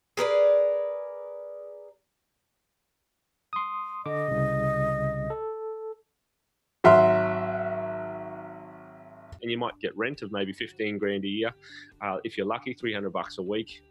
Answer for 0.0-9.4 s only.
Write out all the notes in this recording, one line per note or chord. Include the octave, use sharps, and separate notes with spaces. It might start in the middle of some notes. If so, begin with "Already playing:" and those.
G#4 A#4 B4 D5
C6 D#6
D3 D#5 D6
C2 C#3
A4
G#1 F#3 F#4 E5 C6 F6